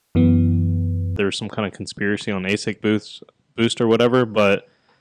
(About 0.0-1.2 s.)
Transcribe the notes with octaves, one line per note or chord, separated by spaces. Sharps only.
F#2 E3 B3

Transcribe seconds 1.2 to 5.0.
there was some kind of conspiracy on ASIC boost boost or whatever, but